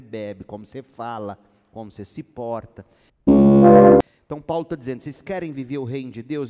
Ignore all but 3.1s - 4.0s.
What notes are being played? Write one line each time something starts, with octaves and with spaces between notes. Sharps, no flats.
C#2
G2 F4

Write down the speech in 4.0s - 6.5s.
Então Paulo está dizendo: vocês querem viver o reino de Deus?